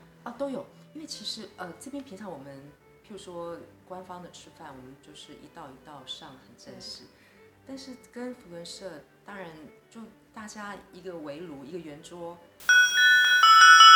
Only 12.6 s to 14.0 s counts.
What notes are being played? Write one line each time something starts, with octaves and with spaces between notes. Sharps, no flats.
F#6
A6
F#6
E6
F#6
E6